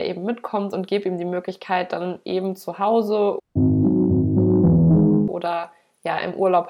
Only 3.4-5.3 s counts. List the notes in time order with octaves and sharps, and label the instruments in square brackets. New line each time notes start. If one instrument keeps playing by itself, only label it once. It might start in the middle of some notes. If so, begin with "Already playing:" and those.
[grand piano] G#1
G#2 F#3
G#1
G#2 F#3
E2
D#3 G#3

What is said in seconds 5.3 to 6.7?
oder ja im Urlaub